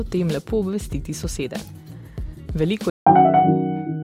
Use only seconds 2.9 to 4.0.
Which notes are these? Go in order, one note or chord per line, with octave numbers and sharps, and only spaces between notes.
F#2 D#3 G5
F#5
E5
F#5
F#2 D#3
D#3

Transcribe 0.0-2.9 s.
o tem lepo obvestiti sosede. Veliko